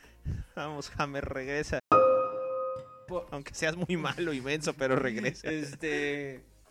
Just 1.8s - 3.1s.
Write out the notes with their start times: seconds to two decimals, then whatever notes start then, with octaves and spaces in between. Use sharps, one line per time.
1.92 C5 D#6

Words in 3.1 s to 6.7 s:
Por- Aunque seas muy malo y menso, pero regresa. Este.